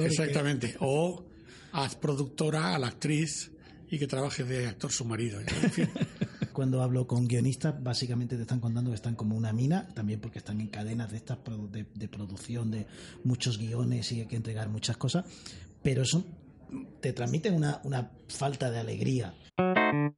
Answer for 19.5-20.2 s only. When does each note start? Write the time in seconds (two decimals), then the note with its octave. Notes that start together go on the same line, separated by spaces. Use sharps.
19.59 F#3
19.76 A3 D#4 F#4 C5
19.92 D3